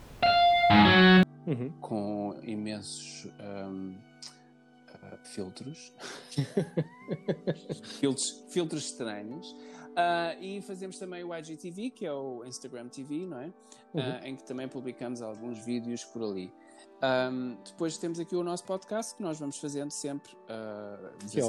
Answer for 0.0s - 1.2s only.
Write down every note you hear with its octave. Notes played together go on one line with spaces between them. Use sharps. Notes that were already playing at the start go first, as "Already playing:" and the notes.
F5
G#2
F#3